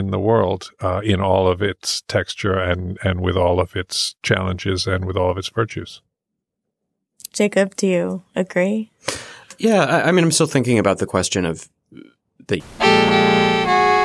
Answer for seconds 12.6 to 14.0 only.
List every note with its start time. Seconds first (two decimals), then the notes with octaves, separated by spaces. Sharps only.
12.81 A#2 F3 G#3 G4 A4
13.10 G4 A4
13.66 F#4 G#4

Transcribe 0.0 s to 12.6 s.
in the world uh, in all of its texture and and with all of its challenges and with all of its virtues. Jacob, do you agree? Yeah, I, I, mean, I'm still thinking about the question of that